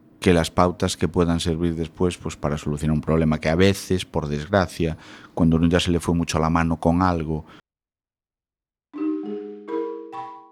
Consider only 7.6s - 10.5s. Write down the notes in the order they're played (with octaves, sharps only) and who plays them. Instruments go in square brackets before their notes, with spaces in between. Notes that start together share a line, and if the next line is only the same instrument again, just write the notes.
[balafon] D4 D#4 G4
G#3 G#4
E4 G#4 A#4 B5
G5 B5 C#6